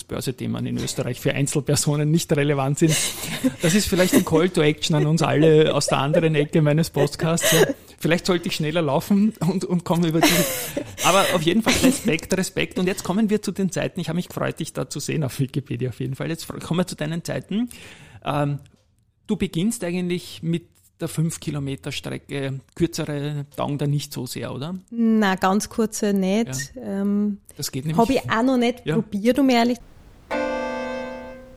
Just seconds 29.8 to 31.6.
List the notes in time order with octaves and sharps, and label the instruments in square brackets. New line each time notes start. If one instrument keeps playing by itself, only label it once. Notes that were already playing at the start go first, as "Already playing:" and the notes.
[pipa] F3 A3 D4 [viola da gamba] B3 C5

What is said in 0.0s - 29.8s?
Börsethemen in Österreich für Einzelpersonen nicht relevant sind. Das ist vielleicht ein Call to Action an uns alle aus der anderen Ecke meines Podcasts. Vielleicht sollte ich schneller laufen und, und komme über die. Aber auf jeden Fall Respekt, Respekt. Und jetzt kommen wir zu den Zeiten. Ich habe mich gefreut, dich da zu sehen auf Wikipedia auf jeden Fall. Jetzt kommen wir zu deinen Zeiten. Ähm, du beginnst eigentlich mit der 5 Kilometer Strecke, kürzere taugen da nicht so sehr, oder? Na, ganz kurze nicht. Ja. Ähm, das geht nämlich. Habe ich auch noch nicht ja. probiert, um ehrlich